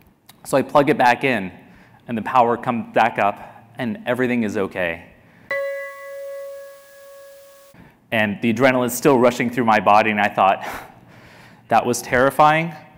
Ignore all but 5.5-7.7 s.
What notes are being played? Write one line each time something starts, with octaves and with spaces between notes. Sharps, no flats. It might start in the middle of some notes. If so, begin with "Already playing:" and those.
C#5 B6